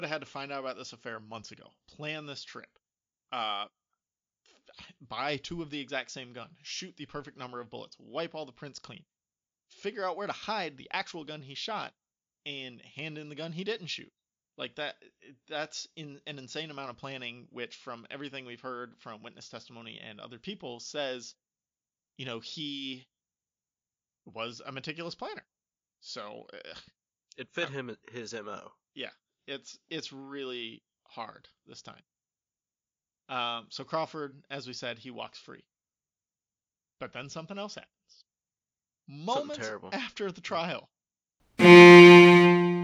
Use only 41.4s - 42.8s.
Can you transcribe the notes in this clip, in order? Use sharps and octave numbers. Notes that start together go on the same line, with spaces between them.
F3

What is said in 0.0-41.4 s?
have had to find out about this affair months ago, plan this trip, uh, buy two of the exact same gun, shoot the perfect number of bullets, wipe all the prints clean, figure out where to hide the actual gun he shot, and hand in the gun he didn't shoot. Like that that's in an insane amount of planning which from everything we've heard from witness testimony and other people says you know he was a meticulous planner. So uh, it fit him his MO. Yeah. It's it's really hard this time. Um, so Crawford, as we said, he walks free. But then something else happens. Moments after the trial,